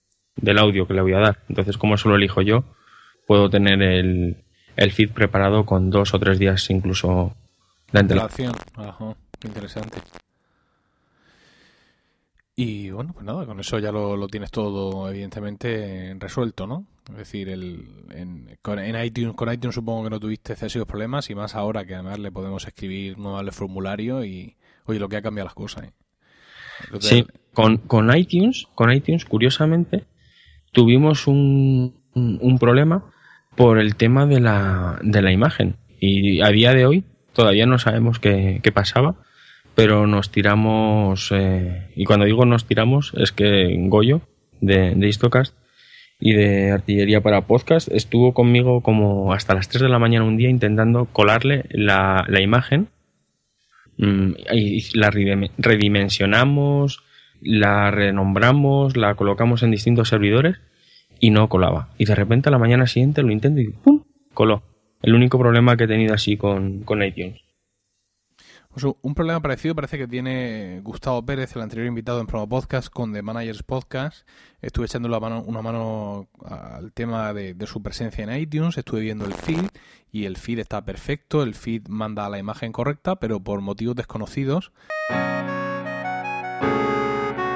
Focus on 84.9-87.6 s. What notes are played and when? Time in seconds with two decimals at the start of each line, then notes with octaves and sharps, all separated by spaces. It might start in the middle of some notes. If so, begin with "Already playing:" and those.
Already playing: D#5
85.09 B2 F#3 C#4
85.47 C#5
85.85 D#5
86.04 F#5
86.23 G#5
86.43 F#5
86.61 C#2 B2 A3 C#4 G#4
87.37 F#4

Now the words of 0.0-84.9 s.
del audio que le voy a dar. Entonces, como eso lo elijo yo, puedo tener el, el feed preparado con dos o tres días incluso de antelación. Ajá, qué interesante. Y bueno, pues nada, con eso ya lo, lo tienes todo evidentemente resuelto, ¿no? Es decir, el, en, con, en iTunes, con iTunes supongo que no tuviste excesivos problemas y más ahora que además le podemos escribir un nuevo formulario y, oye, lo que ha cambiado las cosas, ¿eh? Sí, con, con iTunes, con iTunes, curiosamente, tuvimos un, un, un problema por el tema de la, de la imagen. Y a día de hoy todavía no sabemos qué, qué pasaba, pero nos tiramos, eh, y cuando digo nos tiramos, es que Goyo, de, de Histocast, y de artillería para podcast, estuvo conmigo como hasta las 3 de la mañana un día intentando colarle la, la imagen. Mm, y la redime- redimensionamos, la renombramos, la colocamos en distintos servidores y no colaba. Y de repente a la mañana siguiente lo intento y ¡pum! coló. El único problema que he tenido así con, con iTunes. Un problema parecido parece que tiene Gustavo Pérez, el anterior invitado en Promo Podcast con The Managers Podcast. Estuve echando mano, una mano al tema de, de su presencia en iTunes, estuve viendo el feed y el feed está perfecto, el feed manda la imagen correcta, pero por motivos desconocidos